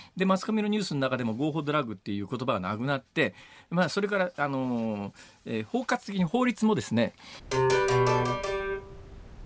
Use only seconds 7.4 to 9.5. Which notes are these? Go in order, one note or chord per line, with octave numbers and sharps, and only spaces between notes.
C3
G3 B4
B2
G3 A4
G3
G3 G4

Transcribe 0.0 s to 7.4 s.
で、マスコミのニュースの中でも合法ドラッグっていう言葉がなくなって、まあ、それから、あの、えー、包括的に法律もですね、